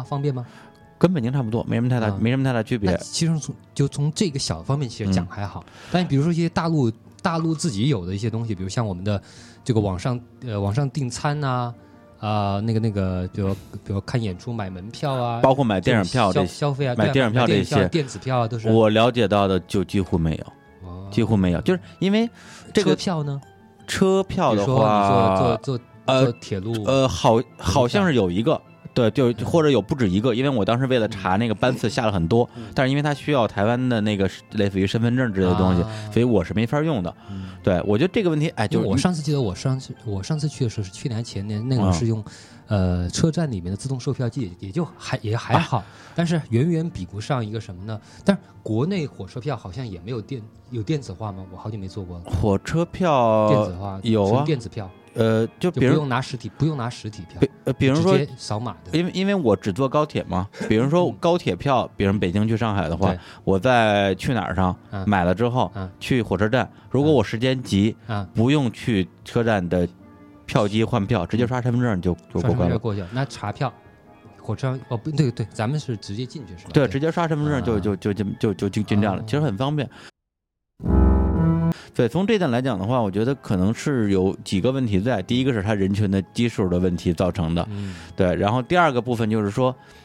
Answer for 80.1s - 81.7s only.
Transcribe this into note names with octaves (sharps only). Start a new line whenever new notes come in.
F1 C2
E3